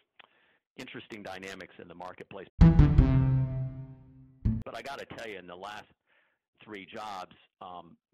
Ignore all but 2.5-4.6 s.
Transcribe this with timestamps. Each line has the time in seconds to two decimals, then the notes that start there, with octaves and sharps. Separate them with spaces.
2.61 E3
2.79 D3
2.98 C3
4.45 A2